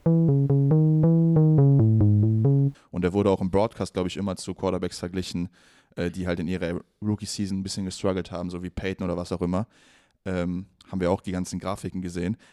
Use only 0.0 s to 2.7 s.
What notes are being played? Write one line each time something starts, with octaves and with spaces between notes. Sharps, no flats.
E3
C#3
C#3
D#3
E3
D#3
C#3
A2
G#2
A2
C#3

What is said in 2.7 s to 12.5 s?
Und er wurde auch im Broadcast, glaube ich, immer zu Quarterbacks verglichen, äh, die halt in ihrer Rookie-Season ein bisschen gestruggelt haben, so wie Peyton oder was auch immer. Ähm, haben wir auch die ganzen Grafiken gesehen.